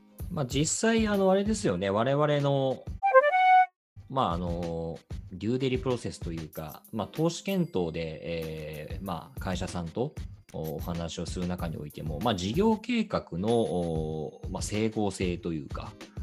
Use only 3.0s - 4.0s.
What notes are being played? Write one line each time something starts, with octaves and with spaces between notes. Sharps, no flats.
G5
C5
D5
F#5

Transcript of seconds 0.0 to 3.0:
まあ、実際、あの、あれですよね、我々の